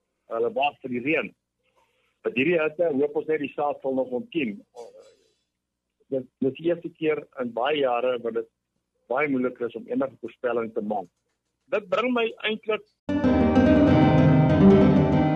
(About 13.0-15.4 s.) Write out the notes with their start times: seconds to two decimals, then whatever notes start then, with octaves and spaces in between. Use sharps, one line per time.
13.09 D4
13.24 D#2 D#3 C4
13.41 A#3
13.55 C4
13.66 D#4
13.76 D4
13.86 D2 C3 D#3 C4
14.02 A3
14.18 C4
14.49 D#2 D3 D#4
14.61 G3
14.70 A3
14.81 C4
14.96 D4
15.12 D#3 C4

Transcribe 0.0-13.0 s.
Hulle wag vir die reën. Wat hierdie hitte, hoop ons net die saad sal nog ontkiem. Dit dit is eerste keer in baie jare wat dit baie moeilik is om enige voorspelling te maak. Dit bring my eintlik